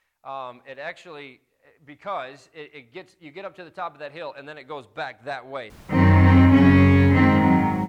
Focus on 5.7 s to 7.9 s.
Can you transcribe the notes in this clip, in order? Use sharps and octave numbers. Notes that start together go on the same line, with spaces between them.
F#2 D#3 C4
C4
F#2 C#3 C#4
G#2 D#3 C4
F#3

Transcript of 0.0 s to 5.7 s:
Um, it actually because it, it, gets you get up to the top of that hill and then it goes back that way.